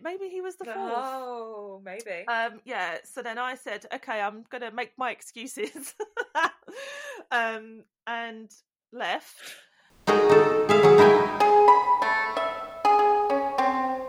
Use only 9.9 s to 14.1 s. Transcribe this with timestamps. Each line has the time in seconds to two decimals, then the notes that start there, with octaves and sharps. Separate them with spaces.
10.07 D#4 F#4 G#4 A#4 D#5
10.29 D#4 A4
10.69 G#4 E5 F5
10.83 F#3 G#4
10.98 D#4 E4 A#4 G5 G#5
11.40 G#4
11.68 B5
12.02 A3
12.37 E5
12.85 G#4
12.99 G#4
13.30 C#4
13.58 C4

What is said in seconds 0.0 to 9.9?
Maybe he was the fourth. Oh, maybe. Um, yeah. So then I said, okay, I'm gonna make my excuses, um, and left,